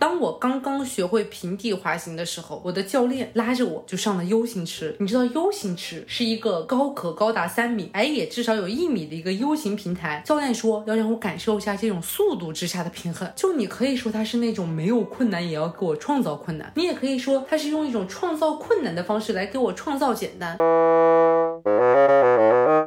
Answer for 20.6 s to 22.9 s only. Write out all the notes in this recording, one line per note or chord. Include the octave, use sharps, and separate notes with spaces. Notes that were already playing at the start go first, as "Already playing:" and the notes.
Already playing: E3
G#2
B2
C#3
C#3
B2
A2
B2
D#3